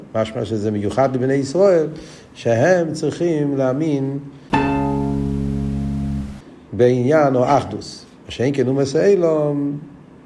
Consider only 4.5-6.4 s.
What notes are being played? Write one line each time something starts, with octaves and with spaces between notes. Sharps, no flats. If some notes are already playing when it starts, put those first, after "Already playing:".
C#2 C#3 A5